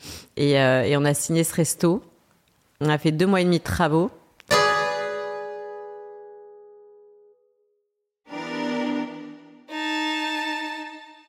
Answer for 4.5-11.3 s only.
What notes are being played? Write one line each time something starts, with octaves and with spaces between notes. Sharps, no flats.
G#4 B4 D5
E3 B3 D4 G4 A#4
D#4 A5